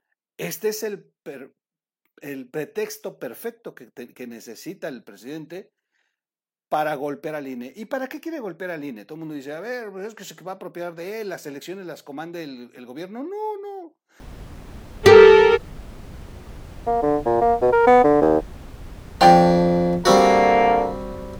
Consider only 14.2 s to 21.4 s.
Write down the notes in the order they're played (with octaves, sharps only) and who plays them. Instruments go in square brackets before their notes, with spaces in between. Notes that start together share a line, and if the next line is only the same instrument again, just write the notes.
[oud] G4 [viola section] A4 A#4
[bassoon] A#3
D3
A#2
A#3
B2
A#4
B3
D3
D#2
[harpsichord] F2 D4 [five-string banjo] F4 G5 A5
[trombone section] D3 A#3 [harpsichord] G3 C4 F#4